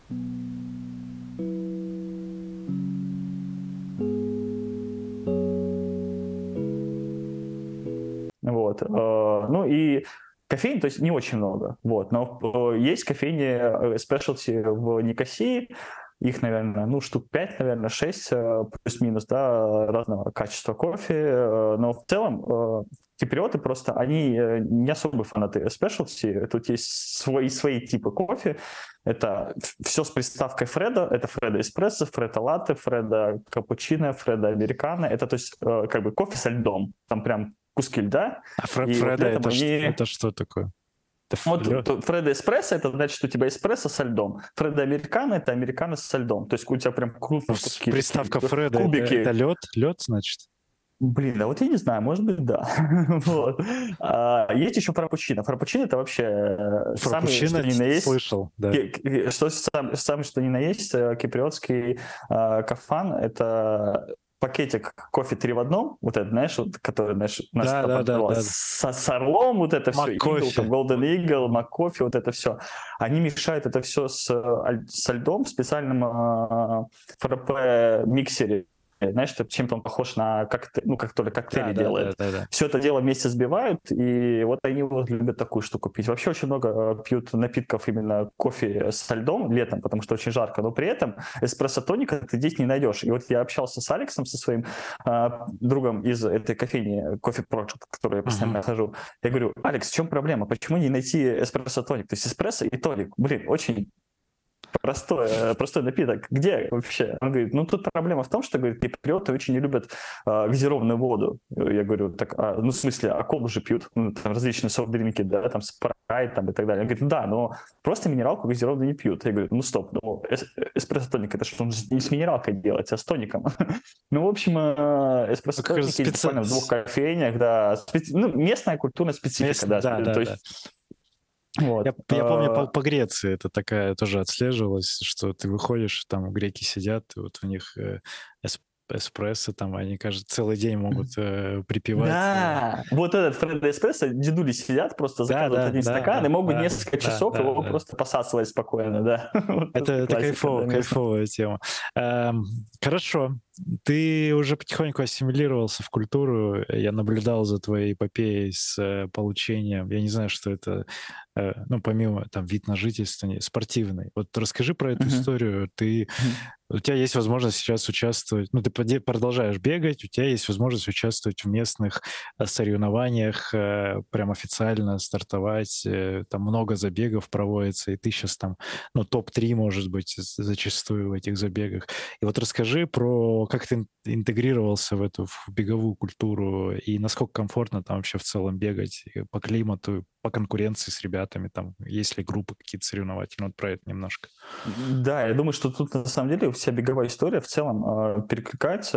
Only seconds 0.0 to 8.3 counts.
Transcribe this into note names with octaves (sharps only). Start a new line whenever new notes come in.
B2 F#3 B3
F#3 E4 B4
C#3 F#3 C#4
G#2 G#3 B3 G#4
F#2 F#3 B3 G#4 C#5
C#3 G#3 E4 G#4 B4
B2 B3 E4 G#4 B4